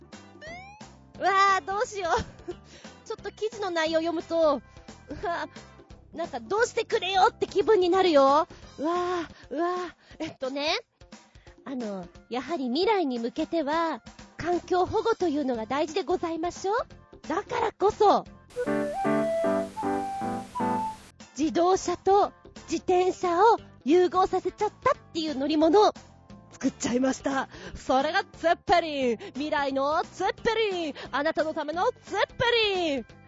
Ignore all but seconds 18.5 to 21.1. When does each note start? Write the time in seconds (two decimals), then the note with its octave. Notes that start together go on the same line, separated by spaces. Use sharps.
18.57 B4
18.66 D3 A3 D4 G4 D5
18.94 G5
19.04 D3 A3 D4 G4 E5
19.44 G2 G3 B3 D4 G4
19.77 A5
19.83 G2 G3 B3 D4 G4 G5
20.21 A2 G3 B3
20.55 B5
20.60 A2 G3 B3 A5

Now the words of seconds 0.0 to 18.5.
うわぁ、どうしよう。ちょっと記事の内容読むと、うわぁ、なんか、どうしてくれよって気分になるよ。うわぁ、うわぁ。えっとね、あの、やはり未来に向けては、環境保護というのが大事でございましょうだからこそ、